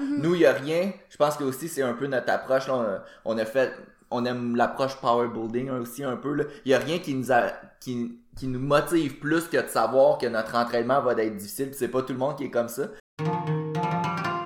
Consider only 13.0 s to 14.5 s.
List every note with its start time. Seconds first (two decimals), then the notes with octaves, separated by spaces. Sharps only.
13.19 D#3
13.25 F3
13.33 D#3
13.47 D#3
13.75 F3
13.83 G3
13.91 F3
14.04 G3
14.17 G4
14.24 F4